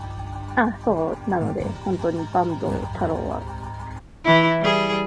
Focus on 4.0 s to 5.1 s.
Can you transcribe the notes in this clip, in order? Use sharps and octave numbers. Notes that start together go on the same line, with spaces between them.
E3 E4
G3 G#4